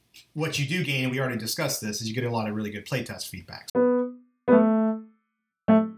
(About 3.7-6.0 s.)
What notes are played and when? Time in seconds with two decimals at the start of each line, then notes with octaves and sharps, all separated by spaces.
3.75 B3
4.48 B3
4.52 A3
5.68 A3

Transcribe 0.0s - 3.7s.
what you do gain, we already discussed this, is you get a lot of really good playtest feedback.